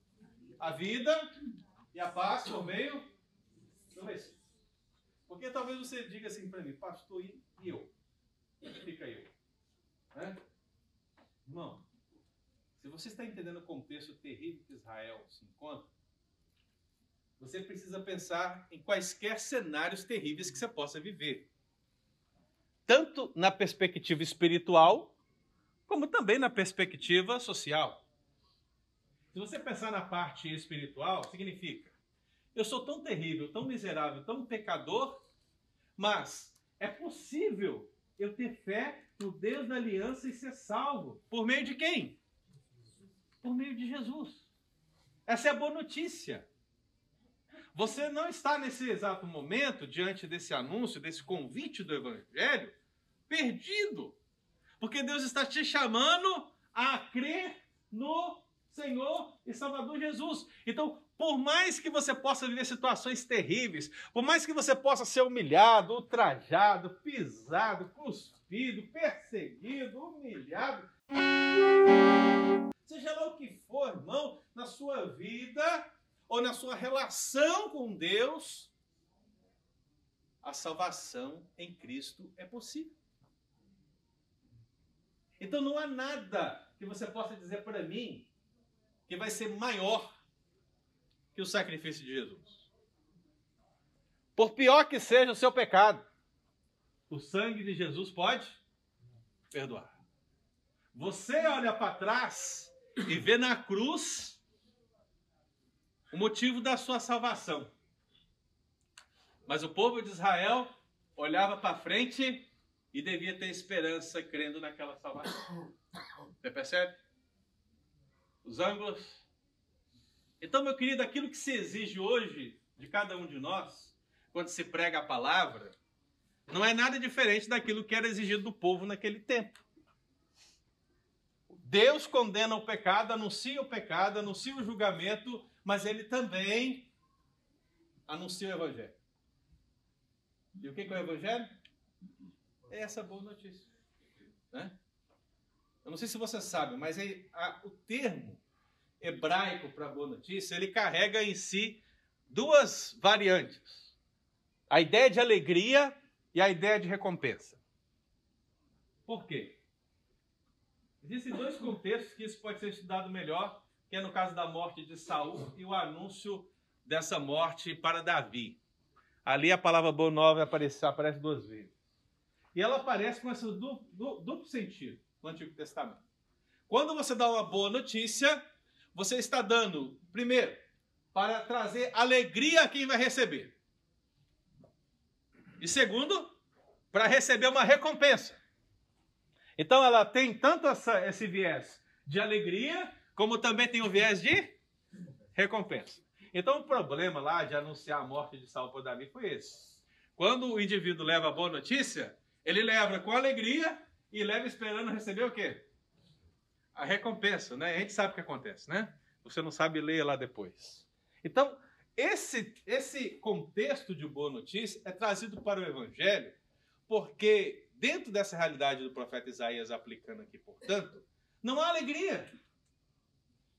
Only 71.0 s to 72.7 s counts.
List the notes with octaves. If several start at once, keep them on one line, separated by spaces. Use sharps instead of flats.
C#4 F#4
G4
G3 A#3 C#4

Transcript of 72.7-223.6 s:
seja lá o que for, irmão, na sua vida ou na sua relação com Deus, a salvação em Cristo é possível. Então não há nada que você possa dizer para mim que vai ser maior que o sacrifício de Jesus. Por pior que seja o seu pecado, o sangue de Jesus pode perdoar. Você olha para trás e vê na cruz o motivo da sua salvação. Mas o povo de Israel olhava para frente e devia ter esperança crendo naquela salvação. Você percebe? Os ângulos então, meu querido, aquilo que se exige hoje de cada um de nós, quando se prega a palavra, não é nada diferente daquilo que era exigido do povo naquele tempo. Deus condena o pecado, anuncia o pecado, anuncia o julgamento, mas ele também anuncia o evangelho. E o que é o evangelho? É essa boa notícia. Né? Eu não sei se você sabe, mas é, a, o termo hebraico para boa notícia, ele carrega em si duas variantes: a ideia de alegria e a ideia de recompensa. Por quê? Existem dois contextos que isso pode ser estudado melhor, que é no caso da morte de Saul e o anúncio dessa morte para Davi. Ali a palavra boa nova aparece, aparece duas vezes. E ela aparece com esse duplo, duplo sentido no Antigo Testamento. Quando você dá uma boa notícia, você está dando, primeiro, para trazer alegria a quem vai receber. E segundo, para receber uma recompensa. Então ela tem tanto essa, esse viés de alegria, como também tem o viés de recompensa. Então o problema lá de anunciar a morte de Saul por Davi foi esse. Quando o indivíduo leva a boa notícia, ele leva com alegria e leva esperando receber o quê? a recompensa, né? A gente sabe o que acontece, né? Você não sabe ler lá depois. Então, esse, esse contexto de boa notícia é trazido para o Evangelho, porque dentro dessa realidade do profeta Isaías aplicando aqui, portanto, não há alegria.